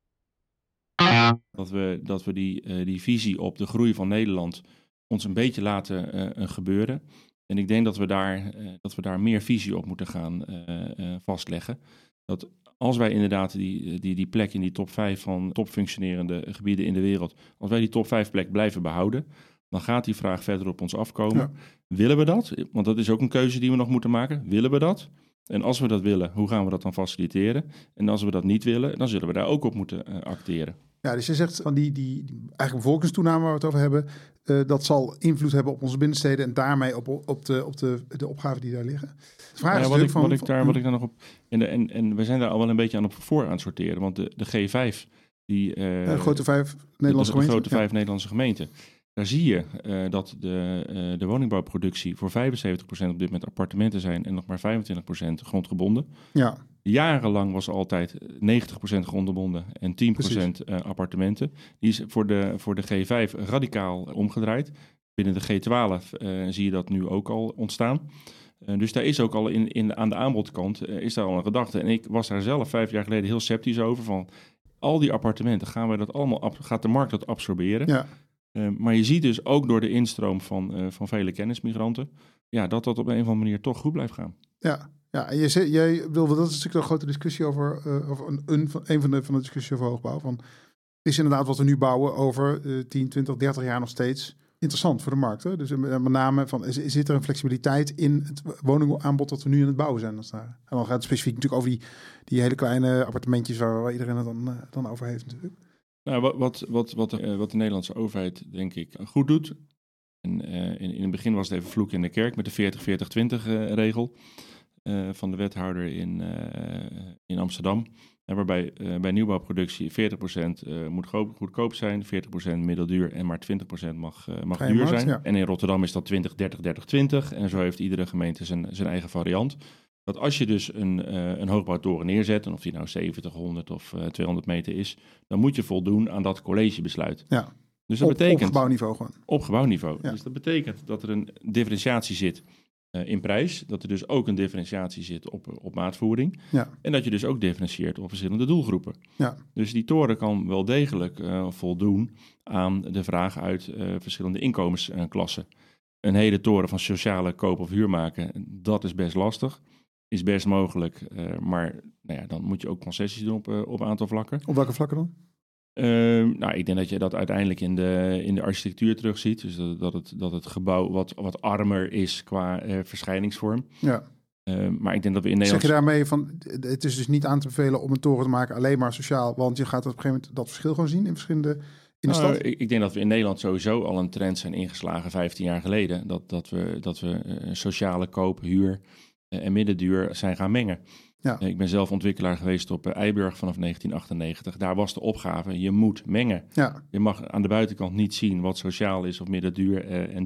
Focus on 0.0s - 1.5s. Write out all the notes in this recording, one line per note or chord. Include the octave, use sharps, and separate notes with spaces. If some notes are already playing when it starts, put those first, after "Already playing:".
F3
F#3
A#2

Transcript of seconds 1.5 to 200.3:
Dat we, dat we die, eh, die visie op de groei van Nederland ons een beetje laten eh, eh, gebeuren. En ik denk dat we daar, eh, dat we daar meer visie op moeten gaan eh, eh, vastleggen. Dat Als wij inderdaad die, die, die plek in die top 5 van top functionerende gebieden in de wereld, als wij die top 5 plek blijven behouden, dan gaat die vraag verder op ons afkomen. Ja. Willen we dat? Want dat is ook een keuze die we nog moeten maken. Willen we dat? En als we dat willen, hoe gaan we dat dan faciliteren? En als we dat niet willen, dan zullen we daar ook op moeten eh, acteren. Ja, dus je zegt van die, die, die eigenlijk bevolkingstoename waar we het over hebben, eh, dat zal invloed hebben op onze binnensteden en daarmee op, op, de, op de, de opgaven die daar liggen. De vraag is wat, ik, van, wat, ik daar, wat ik daar nog op. En, en, en we zijn daar al wel een beetje aan op voor aan het sorteren. Want de, de G5, die. eh, de grote vijf de- Nederlandse de, de gemeenten. grote vijf Nederlandse gemeenten. Daar zie je eh, dat de, eh, de woningbouwproductie voor 75% op dit moment appartementen zijn en nog maar 25% grondgebonden. Ja, Jarenlang was altijd 90% grondgebonden en 10% eh, appartementen. Die is voor de, voor de G5 radicaal omgedraaid. Binnen de G12 eh, zie je dat nu ook al ontstaan. Dus daar is ook al in, in, aan de aanbodkant is daar al een gedachte. En ik was daar zelf vijf jaar geleden heel sceptisch over. Van al die appartementen, gaan we dat allemaal, gaat de markt dat absorberen? ja. Eh, maar je ziet dus ook door de instroom van, eh, van vele kennismigranten, ja, dat dat op een of andere manier toch goed blijft gaan. Ja, ja en je, jij wil, dat is natuurlijk een grote discussie over, eh, over een, een, van, de, van de discussies over hoogbouw. Van, is inderdaad wat we nu bouwen over eh 10, 20, 30 jaar nog steeds interessant voor de markt. Hè? Dus eh, met name van, is, zit er een flexibiliteit in het woningaanbod dat we nu aan het bouwen zijn? Als. En dan gaat het specifiek natuurlijk over die, die hele kleine appartementjes waar, waar iedereen het dan, dan over heeft natuurlijk. Nou, wat, wat, wat, wat, de, eh, wat de Nederlandse overheid, denk ik, goed doet. En, eh, in, in het begin was het even vloek in de kerk met de 40-40-20-regel eh, van de wethouder in, in Amsterdam. En waarbij bij nieuwbouwproductie 40% eh, moet go- goedkoop zijn, 40% middelduur en maar 20% mag, mag duur zijn. ja. En in Rotterdam is dat 20, 30, 30, 20. En zo heeft iedere gemeente zijn, zijn eigen variant. Dat als je dus een, eh, een hoogbouwtoren neerzet, en of die nou 70, 100 of eh, 200 meter is, dan moet je voldoen aan dat collegebesluit. Ja. Dus dat op, betekent op gebouwniveau gewoon. op gebouwniveau. Ja. Dus dat betekent dat er een differentiatie zit eh, in prijs, dat er dus ook een differentiatie zit op, op maatvoering Ja. en dat je dus ook differentieert op verschillende doelgroepen. Ja. Dus die toren kan wel degelijk voldoen aan de vraag uit verschillende inkomensklassen. Een hele toren van sociale koop of huur maken, dat is best lastig. Is best mogelijk, eh, maar nou ja, dan moet je ook concessies doen op, eh, op een aantal vlakken. Op welke vlakken dan? Ehm, nou, ik denk dat je dat uiteindelijk in de, in de architectuur terugziet. Dus dat, dat, het, dat het gebouw wat, wat armer is qua eh, verschijningsvorm. Ja. Ehm, maar ik denk dat we in Zeg Nederland... je daarmee van, het is dus niet aan te bevelen om een toren te maken alleen maar sociaal, want je gaat op een gegeven moment dat verschil gewoon zien in verschillende, in de Nou, stad? ik, ik denk dat we in Nederland sowieso al een trend zijn ingeslagen 15 jaar geleden. Dat, dat we, dat we sociale koop, huur en middenduur zijn gaan mengen. Ja. Eh, ik ben zelf ontwikkelaar geweest op eh, Eiburg vanaf 1998. Daar was de opgave, je moet mengen. Ja, Je mag aan de buitenkant niet zien wat sociaal is of middenduur eh, en